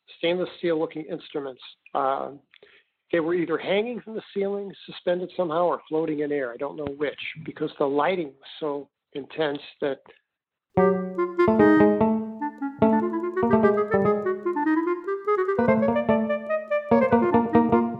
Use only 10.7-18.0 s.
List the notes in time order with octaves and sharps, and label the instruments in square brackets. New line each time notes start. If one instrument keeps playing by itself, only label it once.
[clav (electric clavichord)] F#3 [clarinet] G4
[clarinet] F4
F4
[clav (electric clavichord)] A3
[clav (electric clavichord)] G#3 [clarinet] D#4
[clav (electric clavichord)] G#3
A3
[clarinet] D4
C#4
[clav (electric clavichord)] A3 [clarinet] C#4
[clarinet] D4
F4
E4
F4
F#4
[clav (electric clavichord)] A#3
[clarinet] G4
[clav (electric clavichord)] A3
[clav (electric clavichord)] G#3 [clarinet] G4
[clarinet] G#4
A4
[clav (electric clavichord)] G3
[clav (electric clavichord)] G#3 [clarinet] G#4
[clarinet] F#4
F4
D4
D#4
E4
F4
G4
G#4
F#4
G4
[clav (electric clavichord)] A#3 [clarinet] B4
[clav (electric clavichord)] A3 [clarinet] C5
[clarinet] C#5
[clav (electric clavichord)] A#3
[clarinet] D5
[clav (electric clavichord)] A3 [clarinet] D5
[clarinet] D5
D#5
D5
[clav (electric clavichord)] A#3 [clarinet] C#5
[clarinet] C5
[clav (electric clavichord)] A#3 [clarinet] B4
[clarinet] F4
[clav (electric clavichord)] A#3 [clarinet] D4
[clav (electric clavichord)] A#3 [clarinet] D#4
[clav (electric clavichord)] A#3 [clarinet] F4